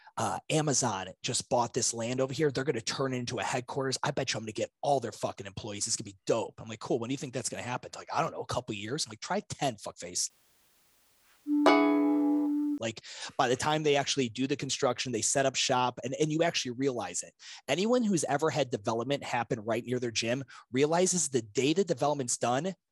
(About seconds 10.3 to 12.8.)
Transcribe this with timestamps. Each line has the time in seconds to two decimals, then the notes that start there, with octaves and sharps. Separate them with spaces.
11.47 D4
11.66 E3 G#4 F#5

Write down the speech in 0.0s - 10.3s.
uh, Amazon just bought this land over here. They're going to turn it into a headquarters. I bet you I'm going to get all their fucking employees. It's going to be dope. I'm like, cool. When do you think that's going to happen? Like, I don't know, a couple years. I'm like, try 10 fuckface.